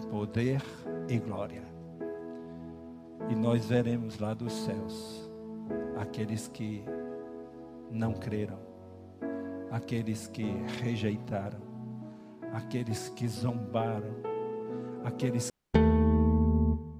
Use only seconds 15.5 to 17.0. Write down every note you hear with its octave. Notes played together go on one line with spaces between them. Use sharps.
D#2 A3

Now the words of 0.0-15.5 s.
poder e glória. E nós veremos lá dos céus aqueles que não creram, aqueles que rejeitaram, aqueles que zombaram, aqueles